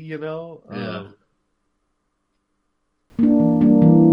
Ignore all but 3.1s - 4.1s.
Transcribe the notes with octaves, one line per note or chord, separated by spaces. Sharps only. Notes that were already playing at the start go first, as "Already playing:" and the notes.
A#3 D4
E3
G3 A#3 D4
E3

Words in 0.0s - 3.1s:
You know, Yeah. Um,